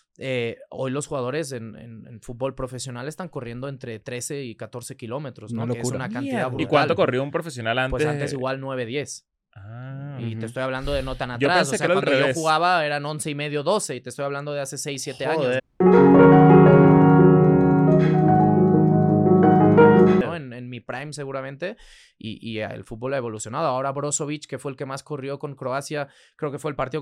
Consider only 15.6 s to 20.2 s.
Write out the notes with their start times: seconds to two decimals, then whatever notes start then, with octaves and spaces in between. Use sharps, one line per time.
15.80 F#3
15.86 G#4
15.93 C#3 A#4
16.06 G#4
16.14 D#2 A#4 C#5
16.32 D#2 F#5
16.49 F#3 G#4
16.66 C#3 C#5
16.84 D#2
17.01 D#2
17.19 F#3
17.36 C#3
17.53 D#2
17.70 D#2
17.87 F#3 D#5
18.05 D#3
18.14 F#5
18.22 G#2
18.28 F#5
18.39 G#2 G#5
18.57 F#3
18.74 D#3
18.91 G#2
19.09 G#2
19.26 F#3
19.43 D#3 F#5
19.60 G#2 G#4
19.77 G#2 A#4
19.95 F#3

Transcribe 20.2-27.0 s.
¿no? En, en mi prime seguramente. Y, y el fútbol ha evolucionado. Ahora Brozovic, que fue el que más corrió con Croacia, creo que fue el partido